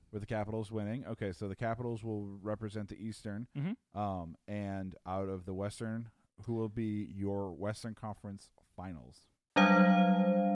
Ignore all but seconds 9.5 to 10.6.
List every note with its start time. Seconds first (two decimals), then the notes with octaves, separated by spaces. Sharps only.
9.56 F#3 G3 D4 C5 F5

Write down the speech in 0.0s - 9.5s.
with the Capitals winning. Okay, so the Capitals will represent the Eastern. Mm-hmm. Um, and out of the Western, who will be your Western Conference Finals?